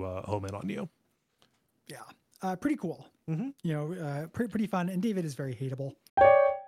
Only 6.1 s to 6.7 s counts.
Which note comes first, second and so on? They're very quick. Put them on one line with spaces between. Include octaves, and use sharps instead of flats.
G5 C#5 D5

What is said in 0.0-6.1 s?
uh, home in on you. Yeah. Uh, pretty cool. Mm-hmm. You know, uh, pretty, pretty fun. And David is very hateable.